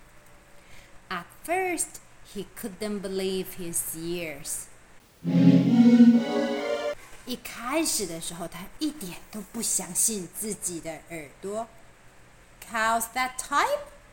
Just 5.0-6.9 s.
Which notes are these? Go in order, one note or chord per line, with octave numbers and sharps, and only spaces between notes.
C3 E3 F3 G#3 C4 C#4
A#3 B3 A#4 B4 F#5
D4 G#4 C#5 F#5 B5
A#4 D5 F5 C6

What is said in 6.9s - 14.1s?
一开始的时候，他一点都不相信自己的耳朵。Cows that type，